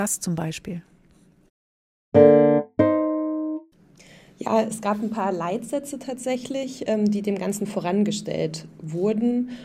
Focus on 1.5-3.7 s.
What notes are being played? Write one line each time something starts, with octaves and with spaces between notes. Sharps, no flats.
D3 A#3
D#4 C5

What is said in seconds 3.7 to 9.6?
Ja, es gab ein paar Leitsätze tatsächlich, ähm, die dem Ganzen vorangestellt wurden.